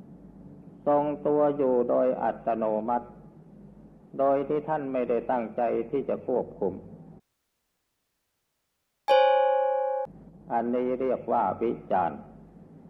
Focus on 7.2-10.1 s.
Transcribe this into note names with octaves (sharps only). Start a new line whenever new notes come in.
C5 C#5 G#5